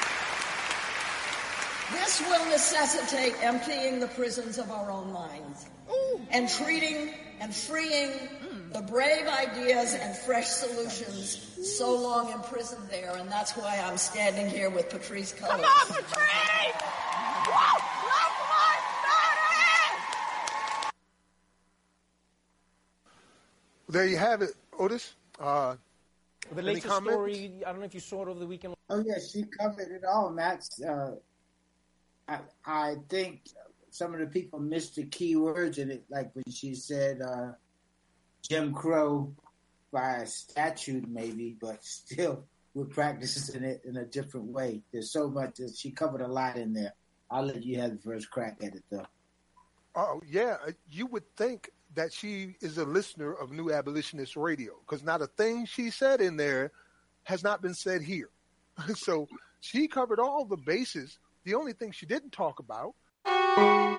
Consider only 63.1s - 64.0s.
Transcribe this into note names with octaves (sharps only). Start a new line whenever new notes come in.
F#4 G4
G#3 B5 C#6 D6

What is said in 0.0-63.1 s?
This will necessitate emptying the prisons of our own minds and treating and freeing the brave ideas and fresh solutions so long imprisoned there. And that's why I'm standing here with Patrisse Cullors. Come on, Patrisse! Woo! Black Lives There you have it, Otis. Uh, The latest comments? story, I don't know if you saw it over the weekend. Oh yeah, she covered it all, Max. Uh, I I think some of the people missed the key words in it, like when she said uh, Jim Crow by statute, maybe, but still we're practicing it in a different way. There's so much that she covered a lot in there. I'll let you have the first crack at it, though. Oh yeah, you would think that she is a listener of New Abolitionist Radio because not a thing she said in there has not been said here. so she covered all the bases. The only thing she didn't talk about